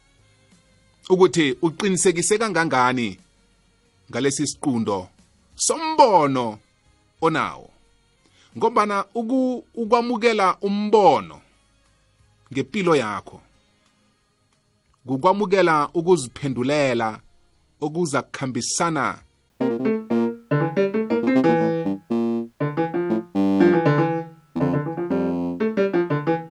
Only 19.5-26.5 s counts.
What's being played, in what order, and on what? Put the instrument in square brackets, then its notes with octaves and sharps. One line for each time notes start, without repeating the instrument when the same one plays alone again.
[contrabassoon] C3 [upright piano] A#3
[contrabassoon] A#2
C3
[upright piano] A3
[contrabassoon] A#2 [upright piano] A#3
[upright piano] D3
E3
G3
A3
[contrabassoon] A2 [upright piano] A#3
[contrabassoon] A#2
[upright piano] C4
[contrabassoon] C3
[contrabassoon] A#2 [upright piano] E3
[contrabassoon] A2
G2
A#2
[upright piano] D3
E3
F3
[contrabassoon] A2
G2
[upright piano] F3
E3
D3
E3
[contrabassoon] E2
[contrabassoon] F2 [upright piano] D3
[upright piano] D3
E3
F3
[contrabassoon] F2 [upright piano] G3
[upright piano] A3
G3
F3
D3
E3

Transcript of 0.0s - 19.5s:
ukuthi uqinisekise kangangani ngalesi siqundo sombono onawo? Ngombana ukwamukela umbono ngempilo yakho kukwamukela ukuziphendulela okuza kukhambisana